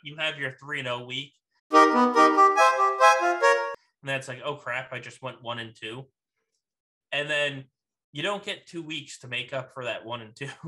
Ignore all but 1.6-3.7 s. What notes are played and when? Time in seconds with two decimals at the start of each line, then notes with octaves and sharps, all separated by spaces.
1.73 D#4 G4 A#4
1.94 B3
2.15 D#4 G4 A#4
2.37 G4
2.57 C5 E5 G#5
2.78 G4
3.00 C5 E5 G#5
3.21 F4
3.42 A#4 C#5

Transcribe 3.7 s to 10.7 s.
and that's like oh crap i just went 1 and 2 and then you don't get two weeks to make up for that one and two.